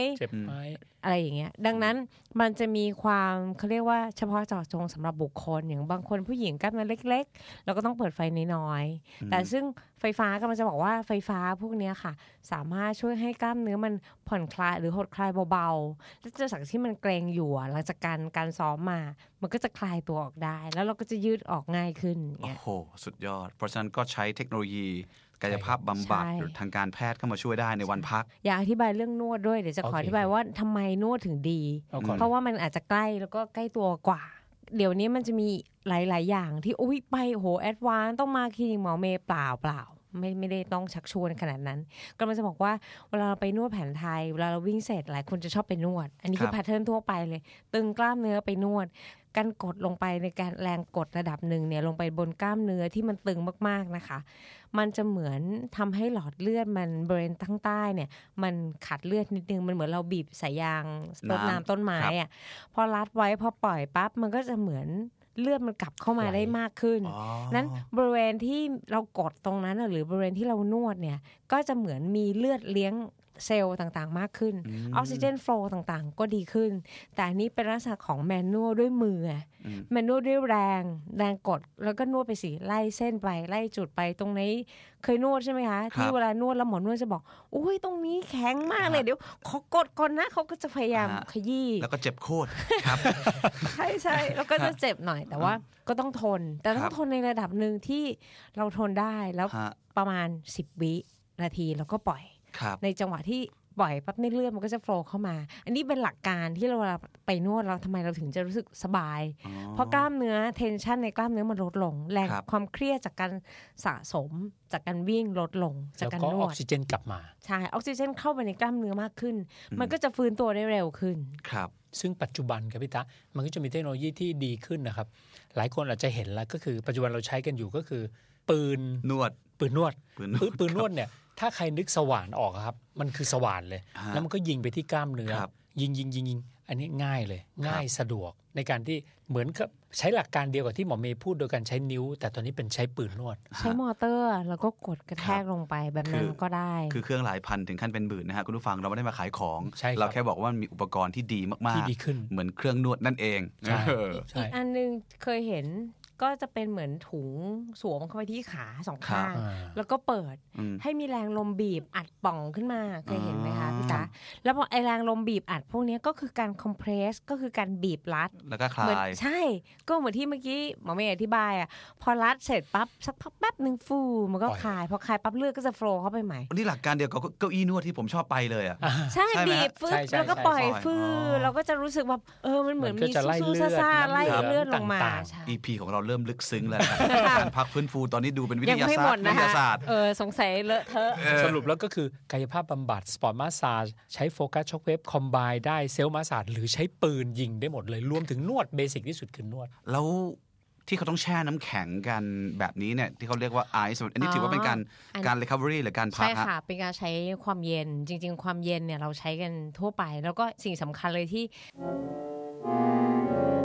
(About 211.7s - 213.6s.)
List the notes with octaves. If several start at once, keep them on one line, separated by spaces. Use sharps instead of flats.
D#2 C3 F3 C#4
D3
B2 A#3 B3 F4 G4 G#4
F2 C#3 G3 C4 C#4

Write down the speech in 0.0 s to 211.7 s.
เจ็บไหมอะไรอย่างเงี้ย ดังนั้นมันจะมีความเขาเรียกว่าเฉพาะเจาะจงสำหรับบุคคลอย่างบางคนผู้หญิงกล้ามเนื้อเล็ก ๆ เราก็ต้องเปิดไฟน้อยๆแต่ซึ่งไฟฟ้ากำลังจะบอกว่าไฟฟ้าพวกเนี้ยค่ะสามารถช่วยให้กล้ามเนื้อมันผ่อนคลายหรือหดคลายเบาๆแล้วจากที่มันเกรงอยู่อะหลังจากการการซ้อมมามันก็จะคลายตัวออกได้ แล้วเราก็จะยืดออกง่ายขึ้นอย่างโอ้เงี้ยโหสุดยอด เพราะฉะนั้นก็ใช้เทคโนโลยีกายภาพบำบัดใช่หรือทางการแพทย์เข้ามาช่วยได้ในวันพัก อยากอธิบายเรื่องนวดด้วยเดี๋ยวจะขอโอเคอธิบายว่าทำไมนวดถึงดีเอาก่อนเพราะว่ามันอาจจะใกล้แล้วก็ใกล้ตัวกว่าเดี๋ยวนี้มันจะมี หลาย ๆ อย่างที่อุ้ยไปโห advance ต้องมาคลินิกหมอเมย์เปล่าเปล่า ไม่ไม่ได้ต้องชักชวนขนาดนั้นก็มันจะบอกว่า เวลาเราไปนวดแผนไทย เวลาเราวิ่งเสร็จหลายคนจะชอบไปนวด อันนี้คือครับ pattern ทั่วไปเลย ตึงกล้ามเนื้อไปนวดการกดลงไปในการแรงกดระดับหนึ่งเนี่ยลงไปบนกล้ามเนื้อที่มันตึงมากๆนะคะมันจะเหมือนทำให้หลอดเลือดมันบริเวณทั้งใต้เนี่ยมันขาดเลือดนิดนึงมันเหมือนเราบีบสายยางรดน้ำน้ำต้นไม้ครับอะพอรัดไว้พอปล่อยปั๊บมันก็จะเหมือนเลือดมันกลับเข้ามาไหลได้มากขึ้นอ๋อนั้นบริเวณที่เรากดตรงนั้นน่ะหรือบริเวณที่เรานวดเนี่ยก็จะเหมือนมีเลือดเลี้ยงเซลล์ต่างๆ มากขึ้นออกซิเจนโฟลต่างๆ ก็ดีขึ้นแต่อันนี้เป็นลักษณะของแมนนวลด้วยมือไงแมนนวลด้วยแรงแรงกดแล้วก็นวดไปสิไล่เส้นไปไล่จุดไปตรงนี้เคยนวดใช่ไหมคะที่เวลานวดแล้วหมอนวดจะบอกอุ้ยตรงนี้แข็งมากเลยเดี๋ยวขอกดก่อนนะเขาก็จะพยายามฮะขยี้แล้วก็เจ็บโคตรครับใช่ใช่แล้วก็จะเจ็บหน่อยแต่ว่าก็ต้องทน แต่ต้อครังบทนในระดับหนึ่งที่ เราทนได้แล้วฮะประมาณ 10 วิ นาทีแล้วก็ปล่อยครับในจังหวะที่ปล่อยปั๊บในเลือดมันก็จะโฟลว์เข้ามา อันนี้เป็นหลักการที่เราเวลาไปนวดเราทำไมเราถึงจะรู้สึกสบายเพราะกล้ามเนื้อเทนชันในกล้ามเนื้อมันลดลง แรงครับความเครียดจากการสะสมจากการวิ่งลดลง จากแล้วการก็นอวอกดซิเจนกลับมา ใช่ออกซิเจนเข้าไปในกล้ามเนื้อมากขึ้นมันก็จะฟื้นตัวได้เร็วขึ้นครับซึ่งปัจจุบันครับพี่ตะมันก็จะมีเทคโนโลยีที่ดีขึ้นนะครับหลายคนอาจจะเห็นแล้วก็คือปัจจุบันเราใช้กันอยู่ก็คือปืนนวด ปืนนวดปืนนวดปืนปืนนวดเนี่ยถ้าใครนึกสว่านออกอะครับ มันคือสว่านเลยฮะแล้วมันก็ยิงไปที่กล้ามเนื้อครับยิงยิงยิงยิงอันนี้ง่ายเลยง่ายสะดวกในการที่เหมือนกับใช้หลักการเดียวกับที่หมอเมย์พูดโดยการใช้นิ้ว แต่ตอนนี้เป็นใช้ปืนนวด ใช้มอเตอร์แล้วก็กดกระแทกลงไปแบบนั้นก็ได้ คือเครื่องหลายพันถึงขั้นเป็นหมื่นนะฮะคุณผู้ฟังเราไม่ได้มาขายของใช่ครับเราแค่บอกว่ามันมีอุปกรณ์ที่ดีมากที่ดีขึ้นเหมือนเครื่องนวดนั่นเองใช่เออใช่อีกอันหนึงเคยเห็นก็จะเป็นเหมือนถุงสวมเข้าไปที่ขาสองข้างอ่าแล้วก็เปิดอืมให้มีแรงลมบีบอัดป่องขึ้นมาเคยเห็นไหมคะอ๋อพี่ตาแล้วพอไอแรงลมบีบอัดพวกเนี้ยก็คือการคอมเพรสก็คือการบีบรัด แล้วก็คเหมือนลายใช่ก็เหมือนที่เมื่อกี้หมอเมย์อธิบายอะพอรัดเสร็จปั๊บสักพักแป๊บหนึ่งฟูมันก็ปล่อยคลาย พอคลายปั๊บเลือดก็จะโฟลว์เข้าไปใหม่นี่หลักการเดียวกับเก้าอี้นวดที่ผมชอบไปเลยอะ ใช่ใช่ไหมบีฮะบฟื้ใช่ใช่แล้วก็ปล่อยใช่ฟื้อ๋อเราก็จะรู้สึกว่าเออมันเหมือนมันก็มีจะไล่สู้เลือดๆซ่าๆไล่น้ำเหลืองเลือดลงมาต่างๆใช่ EP ของเราเริ่มลึกซึ้งแล้วนะ การพักฟื้นฟูตอนนี้ดูเป็นวิทยังยาไม่ศาหมสตดร์วินะทคะยาศาสตร์เออสงสัยเลอะเทอะ สรุปแล้วก็คือกายภาพบำบัด sport massage ใช้ focus shock wave combine ได้ self massage หรือใช้ปืนยิงได้หมดเลยรวมถึงนวด basic ที่สุดคือนวด แล้ว ที่เขาต้องแช่น้ำแข็งกันแบบนี้เนี่ยที่เขาเรียกว่าไอซ์อันนี้ถือว่าเป็นการ อันการ recovery หรือการพัใช่ฮะค่ะ เป็นการใช้ ความเย็นจริง ๆ ความเย็นเนี่ยเราใช้กันทั่วไป แล้วก็สิ่งสำคัญเลยที่